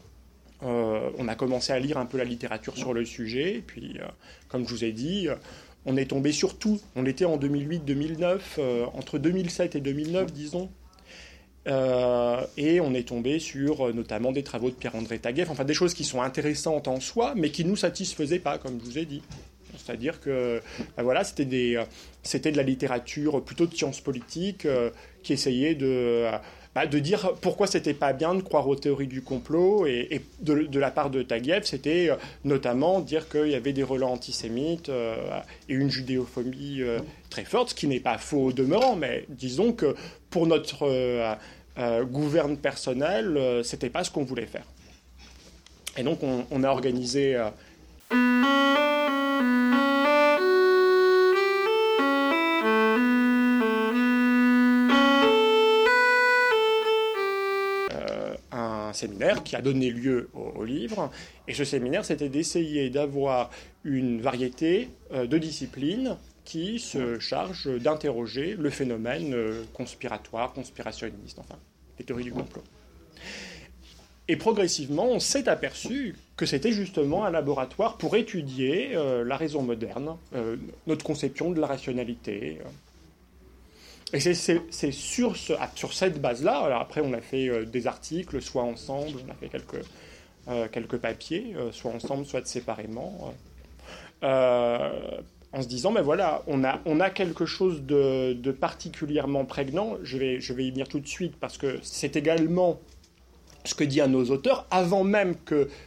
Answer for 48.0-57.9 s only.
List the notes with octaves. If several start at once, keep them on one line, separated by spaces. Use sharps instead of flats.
B3
C#4
D4
C#4
B3
C#4
D4
F#4
G4
A4
C#4
E4
A3
B3
A3
B3
C#4
A4
B4
A4
A4
G4